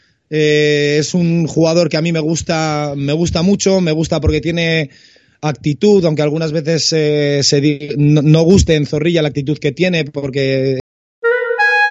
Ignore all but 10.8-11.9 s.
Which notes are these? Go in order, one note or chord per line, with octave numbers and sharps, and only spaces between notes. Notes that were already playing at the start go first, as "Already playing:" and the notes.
A#4
B4
G#5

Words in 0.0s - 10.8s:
eh, es un jugador que a mí me gusta, me gusta mucho, me gusta porque tiene actitud, aunque algunas veces eh, se no, guste en Zorrilla la actitud que tiene, porque